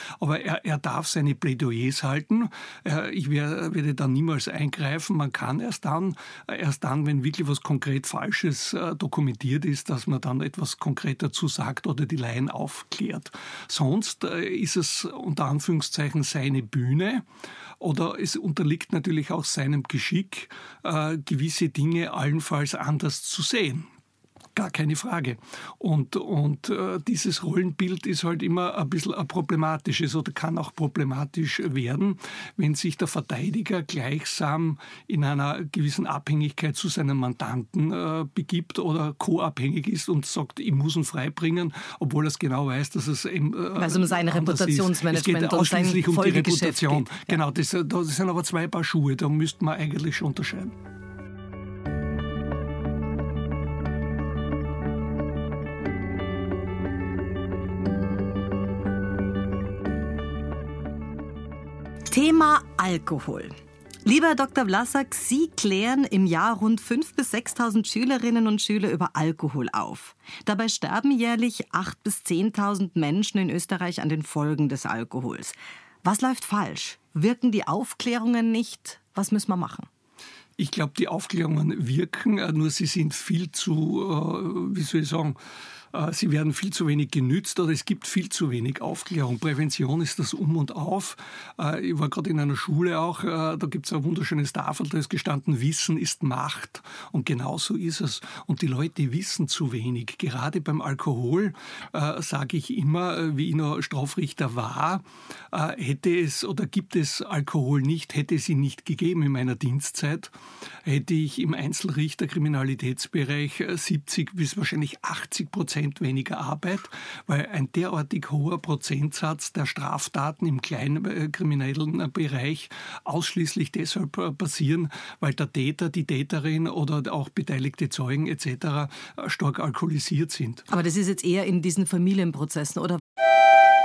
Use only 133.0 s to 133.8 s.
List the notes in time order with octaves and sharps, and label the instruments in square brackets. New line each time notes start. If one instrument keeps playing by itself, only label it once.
[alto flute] E5 [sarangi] G5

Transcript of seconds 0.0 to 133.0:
aber er, er darf seine Plädoyers halten. Äh, ich werde da niemals eingreifen. Man kann erst dann, erst dann, wenn wirklich was konkret Falsches dokumentiert ist, dass man dann etwas konkret dazu sagt oder die Laien aufklärt. Sonst äh, ist es unter Anführungszeichen seine Bühne oder es unterliegt natürlich auch seinem Geschick, äh, gewisse Dinge allenfalls anders zu sehen gar keine Frage. Und, und äh, dieses Rollenbild ist halt immer ein bisschen ein problematisches oder kann auch problematisch werden, wenn sich der Verteidiger gleichsam in einer gewissen Abhängigkeit zu seinem Mandanten äh, begibt oder co-abhängig ist und sagt, ich muss ihn freibringen, obwohl er es genau weiß, dass es eben. Äh, also um sein Reputationsmanagement es geht ausschließlich um die Reputation. Geht, Genau, das, das sind aber zwei Paar Schuhe, da müsste man eigentlich schon unterscheiden. Thema Alkohol. Lieber Dr. Vlasak, Sie klären im Jahr rund 5.000 bis 6.000 Schülerinnen und Schüler über Alkohol auf. Dabei sterben jährlich 8.000 bis 10.000 Menschen in Österreich an den Folgen des Alkohols. Was läuft falsch? Wirken die Aufklärungen nicht? Was müssen wir machen? Ich glaube, die Aufklärungen wirken, äh, nur sie sind viel zu, äh, wie soll ich sagen, sie werden viel zu wenig genützt oder es gibt viel zu wenig Aufklärung. Prävention ist das Um und Auf. Äh, ich war gerade in einer Schule auch, äh, da gibt es ein wunderschönes Tafel, da ist gestanden, Wissen ist Macht. Und genau so ist es. Und die Leute wissen zu wenig. Gerade beim Alkohol sage ich immer, wie ich noch Strafrichter war, hätte es oder gibt es Alkohol nicht, hätte es ihn nicht gegeben in meiner Dienstzeit, hätte ich im Einzelrichter Kriminalitätsbereich 70 bis wahrscheinlich 80 Prozent weniger Arbeit, weil ein derartig hoher Prozentsatz der Straftaten im kleinkriminellen Bereich ausschließlich deshalb passieren, weil der Täter, die Täterin oder auch beteiligte Zeugen etc. stark alkoholisiert sind. Aber das ist jetzt eher in diesen Familienprozessen, oder?